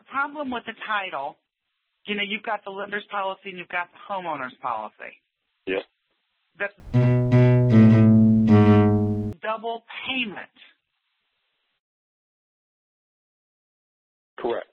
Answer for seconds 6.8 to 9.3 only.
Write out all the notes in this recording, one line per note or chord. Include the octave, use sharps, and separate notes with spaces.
B2
B2
A2
G#2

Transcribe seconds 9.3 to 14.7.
double payment. Correct.